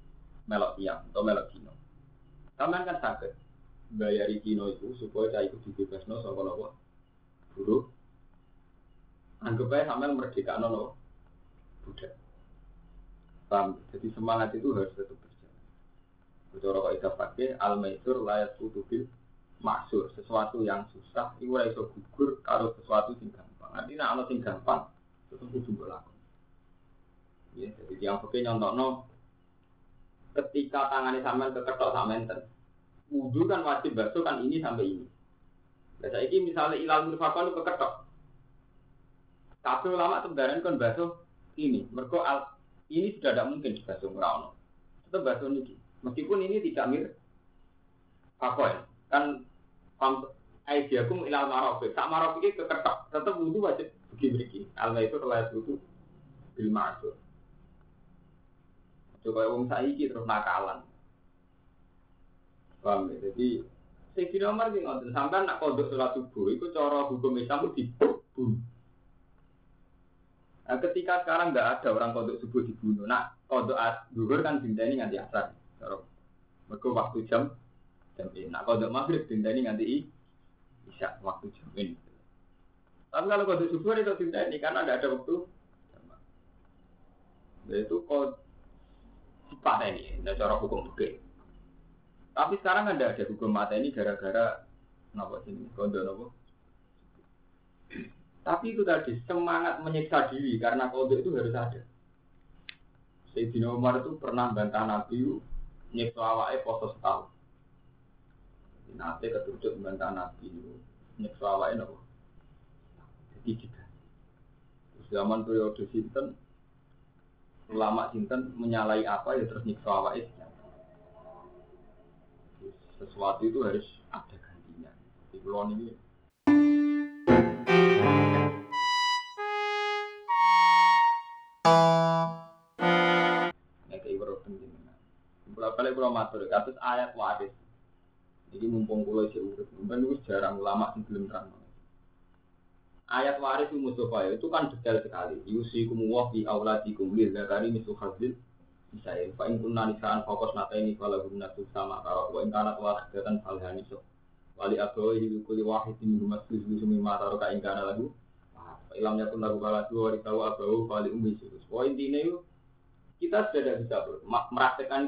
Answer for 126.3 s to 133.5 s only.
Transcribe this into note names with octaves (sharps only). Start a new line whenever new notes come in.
D4
D#2 B2 F3
F3 F#4 G4
G#2 D3
B5
G#4
A#5 C#6
E3
F3 B3 D4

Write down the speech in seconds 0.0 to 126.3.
melok tiang atau melok dino. Kamu kan sakit bayari dino itu supaya saya itu dibebasno sama nopo buruh. Anggap aja sampai merdeka nopo budak. Paham? Jadi semangat itu harus tetap Bicara kok idah pakai al maisur layak kutubil maksur sesuatu yang susah itu iso gugur kalau sesuatu sing gampang. Artinya kalau sing gampang itu kudu berlaku. Ya, jadi yang pakai no ketika tangannya sampean keketok sampean wudhu kan wajib basuh kan ini sampai ini. Saya ini misalnya ilal mirfakon itu keketok. Tapi ulama sebenarnya kan basuh ini. Mereka al ini sudah tidak mungkin dibasuh merawat. Tetap basuh ini. Meskipun ini tidak mirip apa? Kan aidiakum ilal marofik. Tak marofik itu keketak. Tetap wudhu wajib begini-begini. Alma itu wudhu bil ma'asur. Coba wong saiki terus nakalan. Paham ya? Jadi Sayyidina Umar ini ngotot sampai nak kodok sholat subuh itu cara hukum Islam dibunuh. Nah, ketika sekarang nggak ada orang kodok subuh dibunuh, nah kodok duhur kan ini nganti asar. Mereka waktu jam jam ini. Nah kalau maghrib ini nanti bisa waktu jam ini. Tapi kalau kode subuh itu ini karena tidak ada waktu. Nah, itu sifat ini, tidak cara hukum oke. Tapi sekarang ada ada hukum mata ini gara-gara nopo sini kode nopo. Tapi itu tadi semangat menyiksa diri karena kode itu harus ada. Sayyidina Umar itu pernah bantah Nabi nyekso awake poso setahun. Nanti ketujuh membantah Nabi nyekso awake nopo. Jadi tiga. Zaman periode sinten ulama sinten menyalai apa ya terus nyekso awake sesuatu itu harus ada gantinya. Di pulau ini